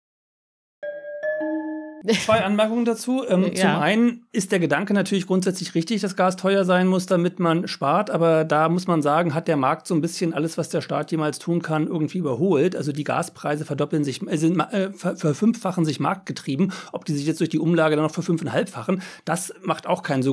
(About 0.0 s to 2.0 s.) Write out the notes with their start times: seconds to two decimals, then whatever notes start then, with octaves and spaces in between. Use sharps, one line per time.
0.83 D5
1.23 D#5
1.40 D#4